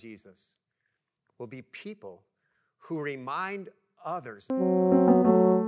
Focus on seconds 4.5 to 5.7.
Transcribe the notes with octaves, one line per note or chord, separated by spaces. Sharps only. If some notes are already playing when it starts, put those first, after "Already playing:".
Already playing: C4
F#3
C4
B3
F#3 A3